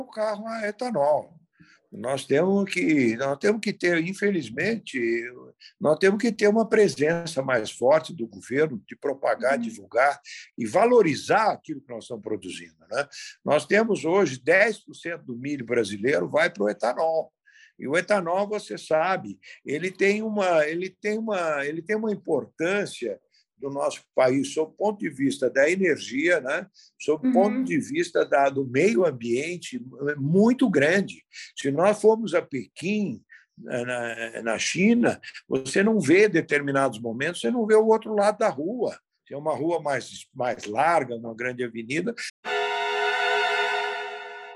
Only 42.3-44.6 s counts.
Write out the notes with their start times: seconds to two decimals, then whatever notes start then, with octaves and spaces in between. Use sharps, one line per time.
42.45 G#4 B4 F5 F#5 A5 A#5